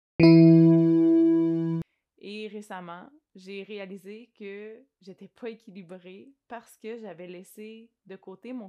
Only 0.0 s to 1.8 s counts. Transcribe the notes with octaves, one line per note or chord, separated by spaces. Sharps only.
E3 E4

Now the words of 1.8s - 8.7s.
Et récemment, j'ai réalisé que j'étais pas équilibrée parce que j'avais laissé de côté mon